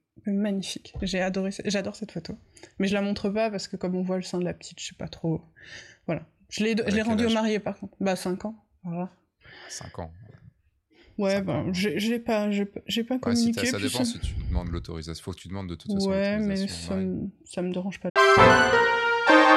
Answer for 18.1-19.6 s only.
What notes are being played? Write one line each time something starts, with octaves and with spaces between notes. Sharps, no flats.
G4 E5 C6 G6 D7
A#1 F#2 B3 A4 C5 E5
F#6
A#4
D#4 C5 C#5 G5 A5